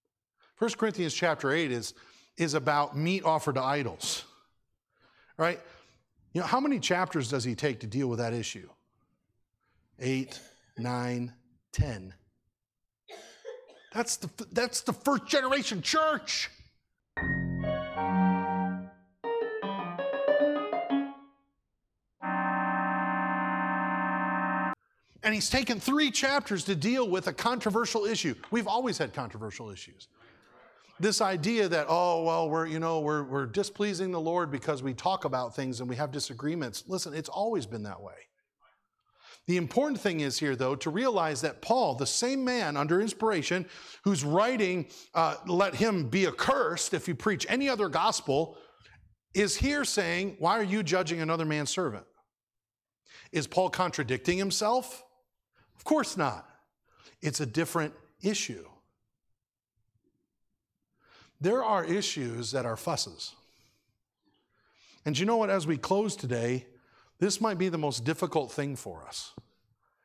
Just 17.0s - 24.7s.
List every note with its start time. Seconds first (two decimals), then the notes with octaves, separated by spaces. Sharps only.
17.17 F1 A#6
17.64 C#5 D#5 F#5 C#6
17.97 F#2 G4 A#4 G5
19.24 A#4
19.41 A4
19.62 G3
19.79 F3
19.98 C#5
20.13 C#5
20.28 D5
20.40 D4
20.55 G#4
20.73 F5
20.90 C#4
22.22 F#3 C4 D4 D#4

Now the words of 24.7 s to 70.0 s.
And he's taken three chapters to deal with a controversial issue. We've always had controversial issues this idea that, oh, well, we're, you know, we're, we're displeasing the Lord because we talk about things and we have disagreements. Listen, it's always been that way. The important thing is here, though, to realize that Paul, the same man under inspiration who's writing, uh, let him be accursed if you preach any other gospel, is here saying, why are you judging another man's servant? Is Paul contradicting himself? Of course not. It's a different issue. There are issues that are fusses. And you know what? As we close today, this might be the most difficult thing for us.